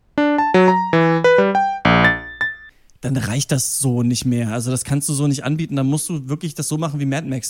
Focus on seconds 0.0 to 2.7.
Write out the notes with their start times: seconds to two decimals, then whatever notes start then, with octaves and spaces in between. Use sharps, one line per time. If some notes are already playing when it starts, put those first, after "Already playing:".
0.18 D4
0.38 A5
0.54 F#3
0.68 A#5
0.93 E3
1.24 B4
1.38 G3
1.55 G5
1.85 A#1
2.04 A6
2.41 A6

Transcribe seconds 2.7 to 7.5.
dann reicht das so nicht mehr. Also das kannst du so nicht anbieten. Da musst du wirklich das so machen wie Mad Max.